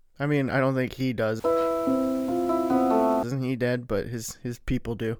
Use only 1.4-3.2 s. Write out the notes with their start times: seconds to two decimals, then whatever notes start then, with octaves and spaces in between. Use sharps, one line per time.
1.44 E4 B4
1.87 C4
2.28 F4
2.49 E4
2.70 B3 C4
2.90 A3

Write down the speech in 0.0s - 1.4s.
I mean, I don't think he does.